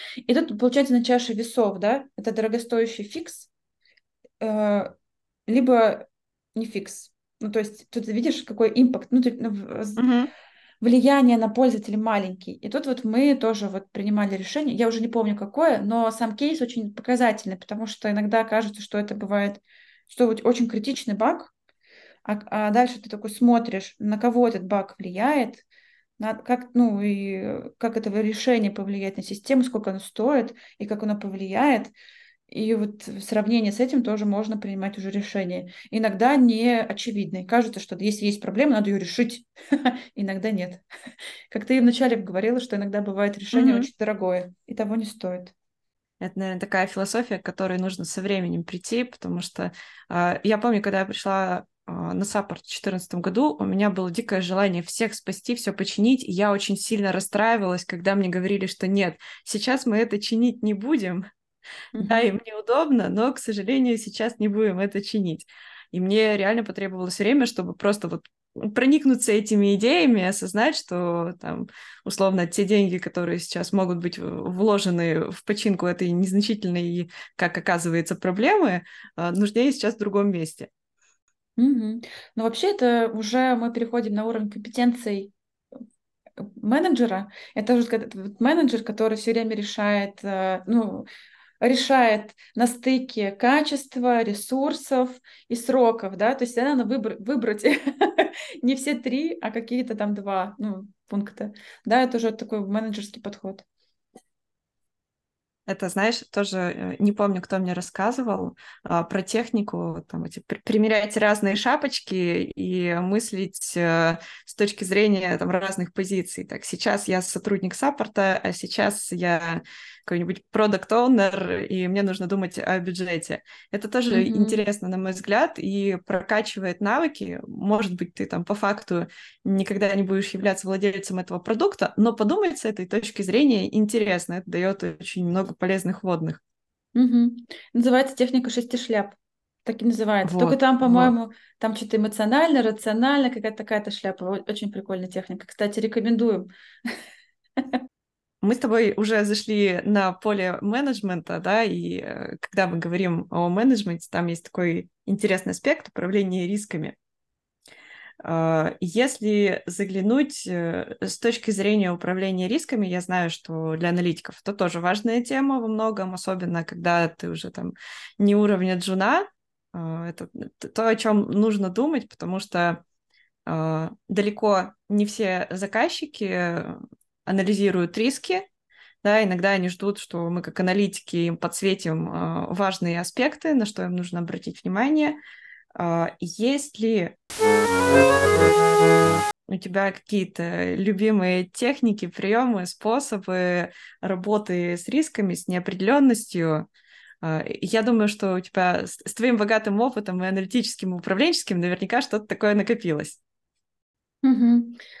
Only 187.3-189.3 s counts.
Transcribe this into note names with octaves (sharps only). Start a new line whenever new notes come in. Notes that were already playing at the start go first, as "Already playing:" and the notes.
G#2 A4
F#2 A#4
B4
C#3
C5
F#2 C#5
G#4
E3
G#4
E3
E3
G2